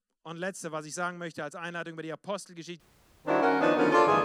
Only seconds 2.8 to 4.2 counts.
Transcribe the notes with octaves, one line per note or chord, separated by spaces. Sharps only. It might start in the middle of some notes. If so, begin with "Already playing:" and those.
D#3 G3 C4 D4 E4 F#4
C#4 A#4 F#5
D#3 F3 B3 D4 D#4 F4
D3 F3 F#3 B3 C#4 A#4
F4 A4 D5
D2 G2 D#3 E3 A3 G#4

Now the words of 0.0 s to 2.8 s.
und letzte, was ich sagen möchte als Einleitung über die Apostelgeschichte.